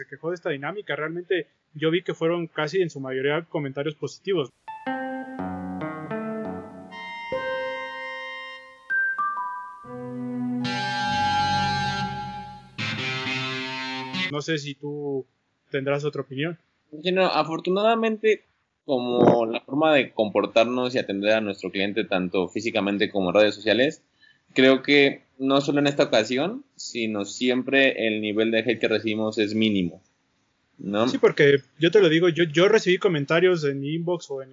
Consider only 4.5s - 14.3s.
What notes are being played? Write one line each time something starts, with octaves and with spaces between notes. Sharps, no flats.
A5
C4
F#2
D#3
A3
F#2
A#5 C6
C5
G6
D6
B5
C3 B3
G3 G#5
F#1 C3
A2 C4
C3
C3
F#3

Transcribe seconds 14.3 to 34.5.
No sé si tú tendrás otra opinión. No, afortunadamente, como la forma de comportarnos y atender a nuestro cliente, tanto físicamente como en redes sociales, creo que no solo en esta ocasión, sino siempre el nivel de hate que recibimos es mínimo. ¿no? Sí, porque yo te lo digo, yo, yo recibí comentarios en mi inbox o en